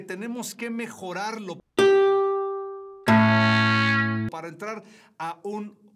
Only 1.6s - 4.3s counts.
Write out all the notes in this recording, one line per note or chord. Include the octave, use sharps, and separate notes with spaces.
G4
A2 C#4